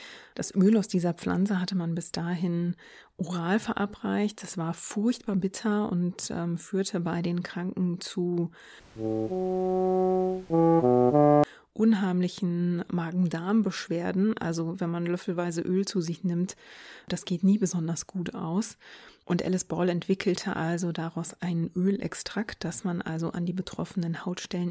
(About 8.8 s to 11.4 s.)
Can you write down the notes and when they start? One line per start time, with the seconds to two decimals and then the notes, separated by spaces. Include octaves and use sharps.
8.98 A2
9.29 F#3
10.51 E3
10.82 B2
11.12 D3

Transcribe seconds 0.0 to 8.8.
Das Öl aus dieser Pflanze hatte man bis dahin oral verabreicht. Das war furchtbar bitter und ähm, führte bei den Kranken zu